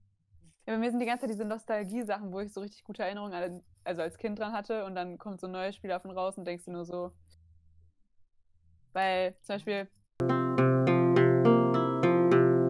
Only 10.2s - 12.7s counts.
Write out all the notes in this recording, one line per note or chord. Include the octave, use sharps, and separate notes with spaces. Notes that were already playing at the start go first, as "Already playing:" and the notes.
Already playing: C3 F3
C4
C3
F3
C3
A#3
E4
F3
C3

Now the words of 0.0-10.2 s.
Ja, bei mir sind die ganze Zeit diese Nostalgie-Sachen, wo ich so richtig gute Erinnerungen an, also als Kind dran hatte und dann kommt so ein neues Spiel davon raus und denkst du nur so. Weil zum Beispiel